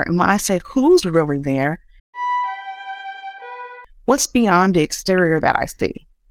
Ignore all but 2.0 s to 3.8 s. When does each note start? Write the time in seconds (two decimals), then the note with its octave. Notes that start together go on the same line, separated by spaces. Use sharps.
2.16 B5
2.47 G5
3.41 B4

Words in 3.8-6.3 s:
what's beyond the exterior that I see?